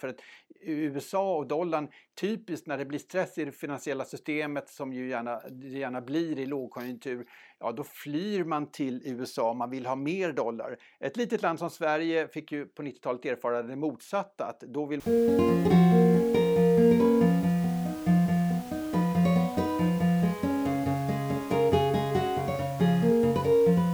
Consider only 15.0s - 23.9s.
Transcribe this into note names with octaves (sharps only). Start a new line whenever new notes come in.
A#3
C#4
F4
F3
G#4
F3 F#4
A#3
C#4
F3 A#4
F3
A#3
A#4
C#4 B4
F3
F3
B3
D#4
F3
F3
B3
D#4
F3 B4
F3
C#5
B3
D#4 B4
F3
F3
G#3
C#4
C#3
C#3
G#3
C#4
C#3 A#4
C#3 G#4
G#3 G#4
C#4 F#4
C#3
C#5
C#3
F3 G#4
A#3
C#3
B4
C#4 A#4
F3
B4